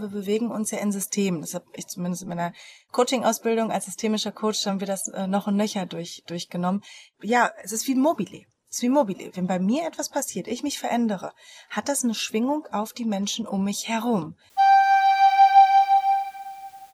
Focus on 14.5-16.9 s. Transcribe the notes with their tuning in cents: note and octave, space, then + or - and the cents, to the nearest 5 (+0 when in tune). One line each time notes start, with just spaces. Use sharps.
G5 -5